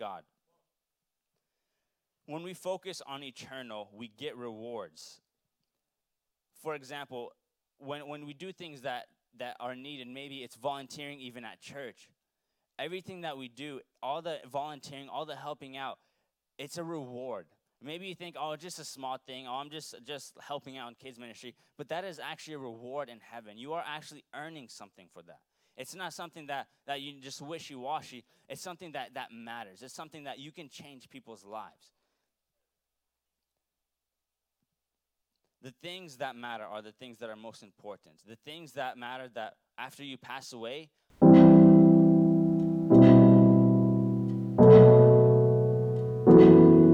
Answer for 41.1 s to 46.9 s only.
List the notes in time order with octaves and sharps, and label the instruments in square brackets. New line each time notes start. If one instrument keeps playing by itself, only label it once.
[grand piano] E3 G3 C4
B2 G3 C4 E4
B2 F#3 A3
F#2 E3 B3 F#4 A4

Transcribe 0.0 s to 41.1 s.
God. When we focus on eternal, we get rewards. For example, when, when we do things that, that are needed, maybe it's volunteering even at church. Everything that we do, all the volunteering, all the helping out, it's a reward. Maybe you think, oh, just a small thing. Oh, I'm just just helping out in kids ministry, but that is actually a reward in heaven. You are actually earning something for that. It's not something that, that you just wishy-washy. It's something that, that matters. It's something that you can change people's lives. The things that matter are the things that are most important. The things that matter that after you pass away,